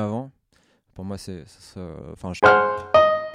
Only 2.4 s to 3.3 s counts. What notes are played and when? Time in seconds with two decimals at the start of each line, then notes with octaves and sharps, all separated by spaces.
2.43 G#4 C5 F#5 F6
2.94 D#5